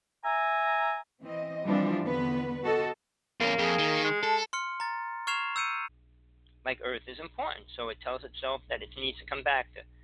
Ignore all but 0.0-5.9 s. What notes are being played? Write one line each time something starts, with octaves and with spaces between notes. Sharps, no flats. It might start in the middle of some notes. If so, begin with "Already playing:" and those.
E5 G#5 A#5
E3 C4 D#5
E3 F3 G3 C4 D4
E2 D3 B3 B4
F#4 A4 D#5
E2 A#3 C#4
F2 G#4
D#3
G#3
A4 A5
C6 F6 C#7
A#5 A6
C#6 F6 G#6 C7 E7 F7
E6 G6 C#7 D#7